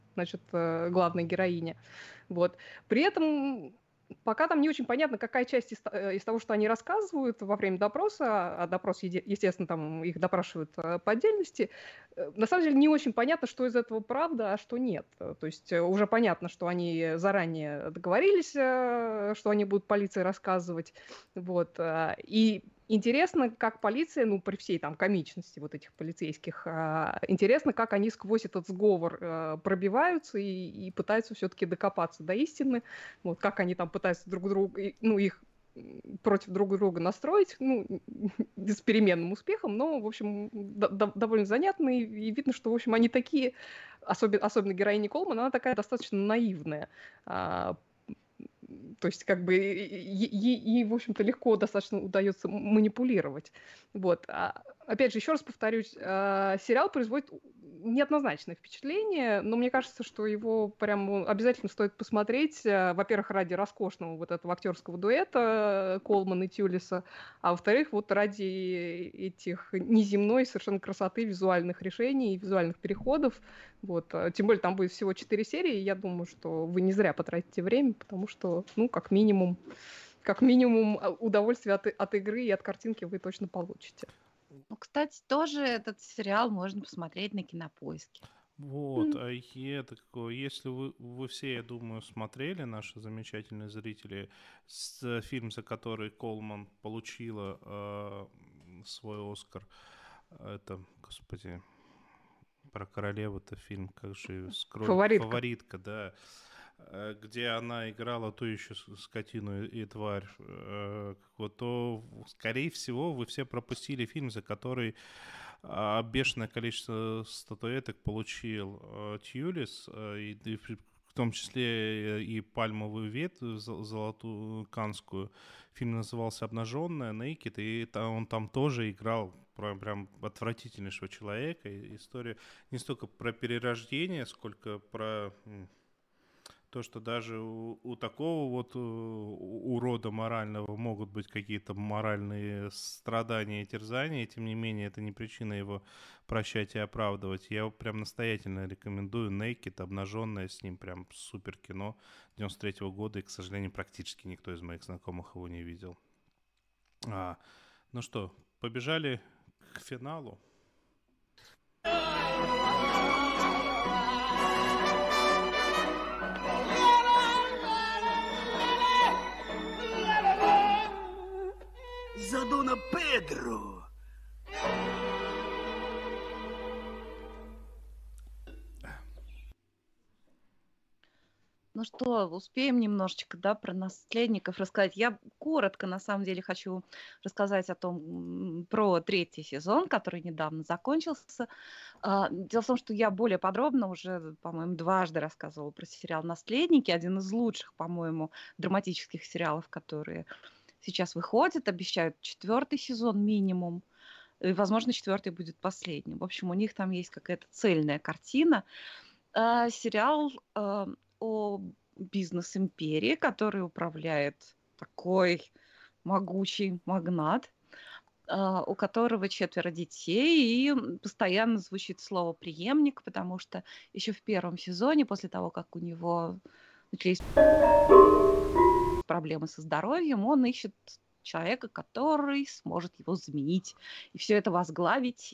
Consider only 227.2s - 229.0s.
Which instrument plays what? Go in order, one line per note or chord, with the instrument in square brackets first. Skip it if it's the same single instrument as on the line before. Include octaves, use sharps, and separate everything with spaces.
[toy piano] D4 D#4 C#5 D#5 A5
D5 E5 A#5
D#4 G4 G#4 A#4 E5 C6
F4 F#4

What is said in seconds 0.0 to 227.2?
значит, э, главная героиня. Вот. При этом Пока там не очень понятно, какая часть из, э, из того, что они рассказывают во время допроса, а допрос, естественно, там их допрашивают э, по отдельности, э, на самом деле не очень понятно, что из этого правда, а что нет. То есть уже понятно, что они заранее договорились, что они будут полиции рассказывать. Вот. И Интересно, как полиция, ну, при всей там комичности вот этих полицейских, э, интересно, как они сквозь этот сговор э, пробиваются и, и пытаются все-таки докопаться до истины, вот как они там пытаются друг друга, ну, их против друг друга настроить, ну, с переменным успехом, но, в общем, до- довольно занятно, и, и видно, что, в общем, они такие, особенно, особенно героиня Колман, она такая достаточно наивная, а, то есть, как бы, ей, в общем-то, легко достаточно удается манипулировать. Вот. А, опять же, еще раз повторюсь, э, сериал производит неоднозначное впечатление, но мне кажется, что его прям обязательно стоит посмотреть, э, во-первых, ради роскошного вот этого актерского дуэта Колман и Тюлиса, а во-вторых, вот ради этих неземной совершенно красоты визуальных решений и визуальных переходов. Вот. Тем более там будет всего четыре серии, и я думаю, что вы не зря потратите время, потому что, ну, как минимум, как минимум удовольствие от, от игры и от картинки вы точно получите. Ну, кстати, тоже этот сериал можно посмотреть на кинопоиске. Вот, а это какое, если вы, вы все, я думаю, смотрели, наши замечательные зрители, с, фильм, за который Колман получила э, свой Оскар, это, господи, про королеву-то фильм, как же, скрой, фаворитка. фаворитка, да. Э, где она играла ту еще скотину и тварь, э, вот, то, скорее всего, вы все пропустили фильм, за который а, бешеное количество статуэток получил э, Тьюлис, и, в том числе и пальмовую ветвь золотую канскую. Фильм назывался «Обнаженная», «Naked», и он там тоже играл прям, прям отвратительнейшего человека. История не столько про перерождение, сколько про то, что даже у, у такого вот у, урода морального могут быть какие-то моральные страдания и терзания, тем не менее, это не причина его прощать и оправдывать. Я прям настоятельно рекомендую Naked, обнаженное с ним, прям супер кино 93 -го года, и, к сожалению, практически никто из моих знакомых его не видел. А, ну что, побежали к финалу. Задона Педро. Ну Ну что, успеем немножечко, да, про наследников рассказать. Я коротко, на самом деле, хочу рассказать о том, про третий сезон, который недавно закончился. А, дело в том, что я более подробно уже, по-моему, дважды рассказывала про сериал «Наследники», один из лучших, по-моему, драматических сериалов, которые сейчас выходят, обещают четвертый сезон минимум. И, возможно, четвертый будет последним. В общем, у них там есть какая-то цельная картина. А, сериал а, о бизнес-империи, который управляет такой могучий магнат, а, у которого четверо детей, и постоянно звучит слово преемник, потому что еще в первом сезоне, после того, как у него начались